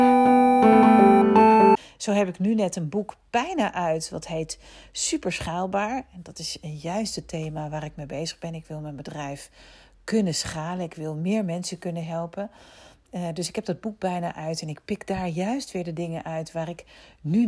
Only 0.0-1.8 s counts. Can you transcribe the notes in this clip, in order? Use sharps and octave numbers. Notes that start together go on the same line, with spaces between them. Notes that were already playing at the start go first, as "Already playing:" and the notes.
Already playing: B3 G5
B3
A3
B3
A3
G3
A3 A5
G3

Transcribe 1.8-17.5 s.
Zo heb ik nu net een boek bijna uit, wat heet Super schaalbaar. En dat is juist het thema waar ik mee bezig ben. Ik wil mijn bedrijf kunnen schalen. Ik wil meer mensen kunnen helpen. Uh, dus ik heb dat boek bijna uit en ik pik daar juist weer de dingen uit waar ik nu